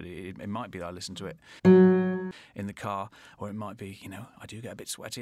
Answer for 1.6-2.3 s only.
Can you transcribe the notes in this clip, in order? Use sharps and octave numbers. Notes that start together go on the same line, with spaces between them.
F#3